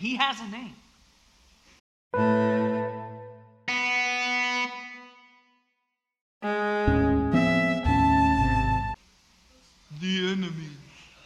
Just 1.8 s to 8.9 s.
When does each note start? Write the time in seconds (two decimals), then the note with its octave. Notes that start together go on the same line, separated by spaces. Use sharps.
2.14 A2 A3 B4
3.69 B3
6.43 G#3
6.87 D#2 A2 C#4
7.33 F3 B3 C4 E5
7.85 D#2 A2 C#4 A5
8.37 G#1 C3